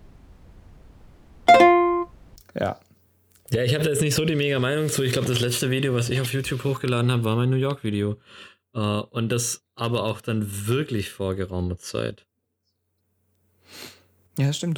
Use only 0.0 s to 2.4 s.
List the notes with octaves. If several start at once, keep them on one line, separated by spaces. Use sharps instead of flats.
F5
C5
F4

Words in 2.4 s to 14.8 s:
Ja. Ja, ich habe da jetzt nicht so die mega Meinung zu. Ich glaube, das letzte Video, was ich auf YouTube hochgeladen habe, war mein New York-Video. Uh, und das aber auch dann wirklich vor geraumer Zeit. Ja, stimmt.